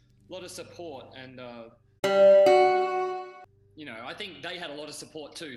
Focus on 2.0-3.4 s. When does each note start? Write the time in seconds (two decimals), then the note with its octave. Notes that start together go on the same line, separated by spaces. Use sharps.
2.04 G3
2.46 F#4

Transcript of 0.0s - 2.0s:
lot of support, and uh,